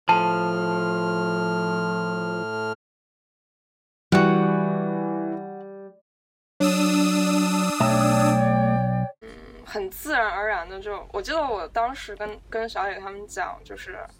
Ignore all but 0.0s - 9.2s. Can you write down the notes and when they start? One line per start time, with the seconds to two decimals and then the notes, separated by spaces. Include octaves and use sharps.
0.09 A2 F3 A5 F6
4.12 E3 G3 F#4 F#5
6.60 F#3 D4 D#6 E6
7.80 B1 A3 C#5 D5 G5 A5 A#5